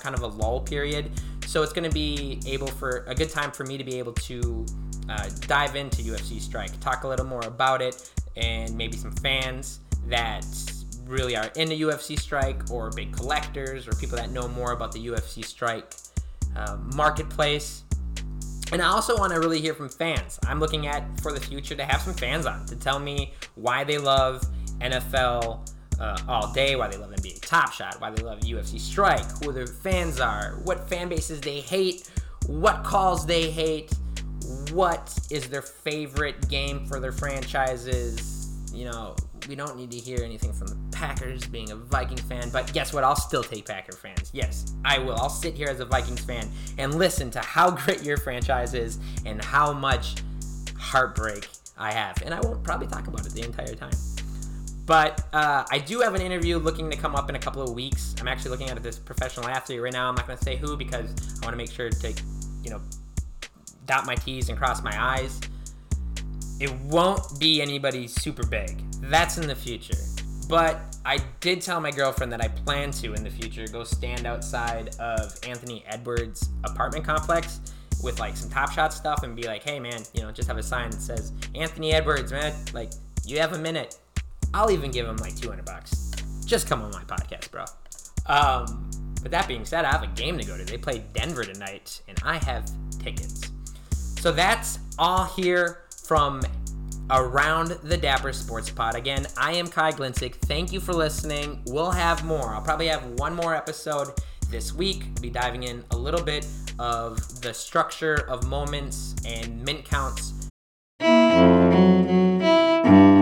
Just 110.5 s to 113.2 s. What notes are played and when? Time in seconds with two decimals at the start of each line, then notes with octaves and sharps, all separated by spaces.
111.01 A#3 E4
111.34 F2
111.70 F#3
112.06 F#3
112.43 E4
112.84 G2